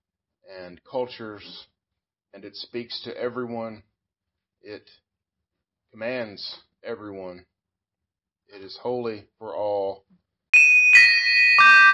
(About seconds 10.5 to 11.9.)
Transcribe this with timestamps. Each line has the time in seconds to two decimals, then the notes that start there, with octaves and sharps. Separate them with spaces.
10.54 D#7 E7
10.93 A#6 B6 D#7
11.58 D6 G6